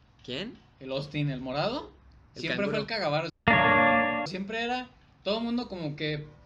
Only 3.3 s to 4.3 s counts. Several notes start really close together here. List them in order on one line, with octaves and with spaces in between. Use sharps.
A#3 D4 C#5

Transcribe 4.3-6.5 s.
Siempre era todo el mundo como que